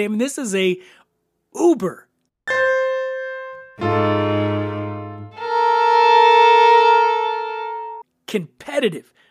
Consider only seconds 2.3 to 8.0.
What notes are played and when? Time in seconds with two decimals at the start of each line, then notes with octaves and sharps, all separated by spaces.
2.48 C5 G6 A6
3.81 G#2 F4 A4
5.37 A4 A#4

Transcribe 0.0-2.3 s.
I mean, this is a uber